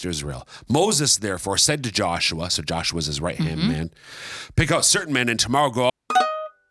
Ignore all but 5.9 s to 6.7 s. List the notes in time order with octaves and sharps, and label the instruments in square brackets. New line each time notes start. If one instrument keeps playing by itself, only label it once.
[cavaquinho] D#6
F#5
D#5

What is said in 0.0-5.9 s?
Israel. Moses, therefore, said to Joshua, so Joshua was his right hand Mm-hmm. man, pick out certain men and tomorrow go